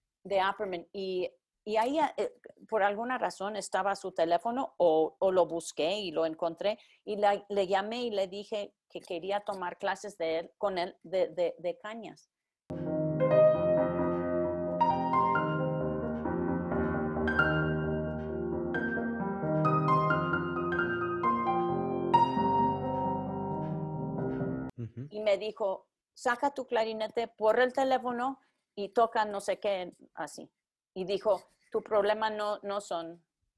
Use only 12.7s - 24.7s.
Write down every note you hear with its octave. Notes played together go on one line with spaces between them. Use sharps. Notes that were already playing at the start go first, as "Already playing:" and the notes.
Already playing: F2 D#3
D#3
F1
C5
C3 D#5
F2
F2
F2
F3
F2
F2
A#5
F1 G5
F1 C6
D#3 F6
C4
D#2
A#3
F2
F2
D#2
D#2
D#2
G6
D#3 F6
D#2
D#2
A#3
F3
F2
A#3 G6
A#3
G3
D#3
C3 D#6
C3 C6
F2 F6
F2 F6
F3 D#6
G6
A#2 F6
F3 D#6
A#3 C6
F3 G5
F1
F3
C3 A#5
G1
G1
C4
G3
G3
D#3
G3
F1
C2
C2